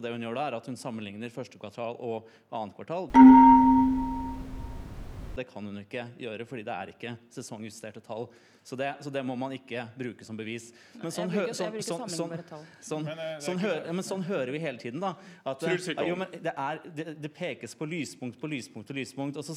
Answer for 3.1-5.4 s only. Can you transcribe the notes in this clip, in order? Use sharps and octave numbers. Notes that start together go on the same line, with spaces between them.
C4 A#5